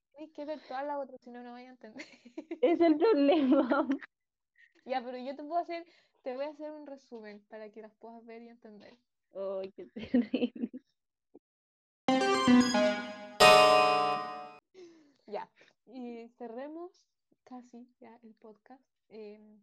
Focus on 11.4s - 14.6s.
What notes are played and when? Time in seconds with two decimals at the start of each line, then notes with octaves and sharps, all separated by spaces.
12.08 C4
12.21 G4
12.35 C6
12.47 B3
12.61 G#6
12.74 G#3
13.40 D3 G#3 D#4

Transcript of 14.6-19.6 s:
Ya, y cerremos casi ya el podcast eh,